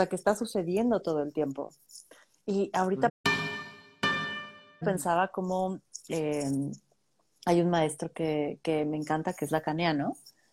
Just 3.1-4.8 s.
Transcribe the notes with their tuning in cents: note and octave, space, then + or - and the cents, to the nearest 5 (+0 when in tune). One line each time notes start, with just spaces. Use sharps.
D5 +25
D5 +20